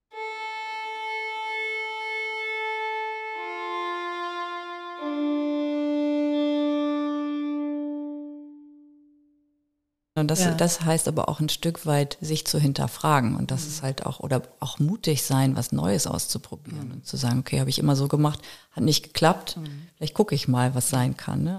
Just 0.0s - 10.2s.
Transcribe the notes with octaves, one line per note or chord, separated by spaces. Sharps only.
A4
F4
D4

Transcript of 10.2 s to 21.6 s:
Und das, ja. das heißt aber auch ein Stück weit, sich zu hinterfragen. Und das mhm. ist halt auch, oder auch mutig sein, was Neues auszuprobieren mhm. und zu sagen, okay, habe ich immer so gemacht, hat nicht geklappt, mhm. vielleicht gucke ich mal, was sein kann. Ne?